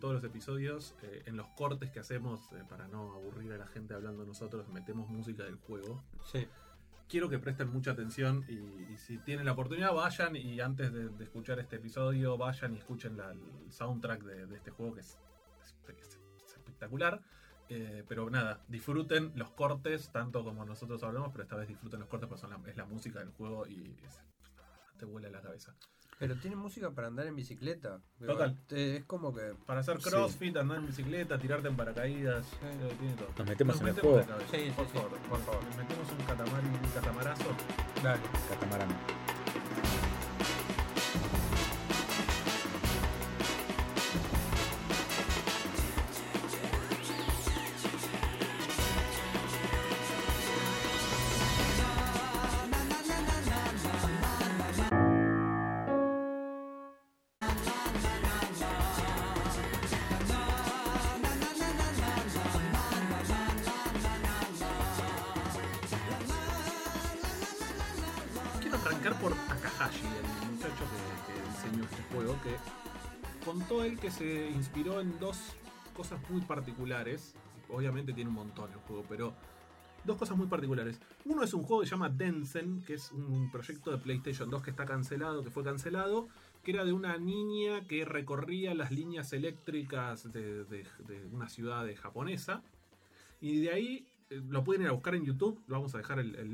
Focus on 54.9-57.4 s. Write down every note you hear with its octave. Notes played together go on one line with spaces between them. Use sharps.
A1
C#4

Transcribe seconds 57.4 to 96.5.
Contó él que se inspiró en dos cosas muy particulares. Obviamente tiene un montón el juego, pero dos cosas muy particulares. Uno es un juego que se llama Densen, que es un proyecto de PlayStation 2 que está cancelado, que fue cancelado, que era de una niña que recorría las líneas eléctricas de, una ciudad de japonesa. Y de ahí eh, lo pueden ir a buscar en YouTube. Vamos a dejar el, el